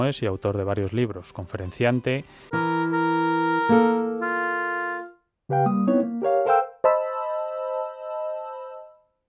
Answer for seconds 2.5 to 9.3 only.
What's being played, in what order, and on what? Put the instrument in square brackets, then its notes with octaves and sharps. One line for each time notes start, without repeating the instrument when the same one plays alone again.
[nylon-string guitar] E3 [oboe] A#4
[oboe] A#4
[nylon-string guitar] A#3 A4
[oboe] F4
[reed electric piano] C#3 G4 B4 F5 G5
G3 A#3 D#6
B3 C4 D#4 E4 C#5
A#3
G4 A#4 C#5 F5
A4 A#4 C5 F5 G5 E6
[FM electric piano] C5 D#5 A5 B5 E6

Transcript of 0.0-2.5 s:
es y autor de varios libros, conferenciante